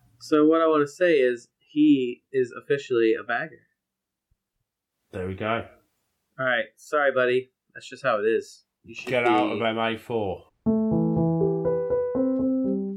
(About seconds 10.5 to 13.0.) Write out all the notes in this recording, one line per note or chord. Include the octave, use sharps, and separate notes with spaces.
A3
E3
E3
G4
B4
B4
C4
C4
G3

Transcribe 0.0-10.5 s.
So what I want to say is he is officially a bagger. There we go. All right, sorry, buddy. That's just how it is. You should Get be- out of MA4.